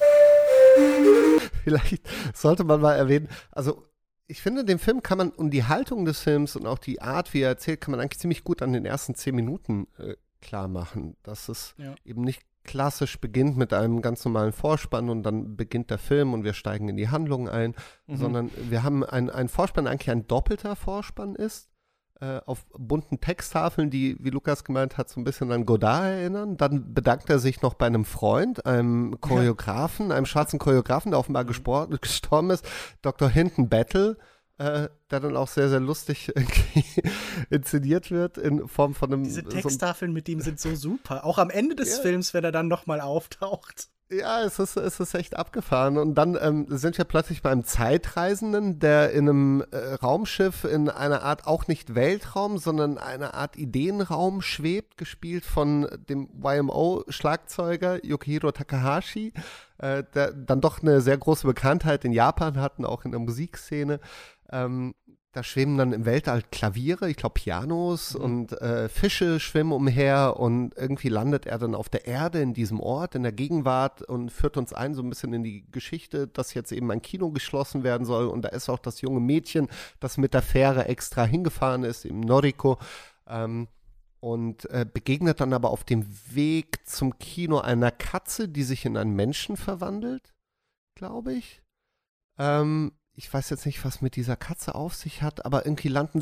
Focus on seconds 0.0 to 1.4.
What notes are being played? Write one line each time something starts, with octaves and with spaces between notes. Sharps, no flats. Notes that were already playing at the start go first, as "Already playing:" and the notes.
Already playing: D5
C5
D4
G#4
A#4
D#4